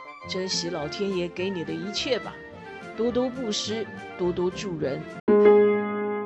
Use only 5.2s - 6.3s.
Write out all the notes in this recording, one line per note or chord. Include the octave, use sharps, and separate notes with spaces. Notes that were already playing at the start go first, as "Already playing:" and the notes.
G#3
G#4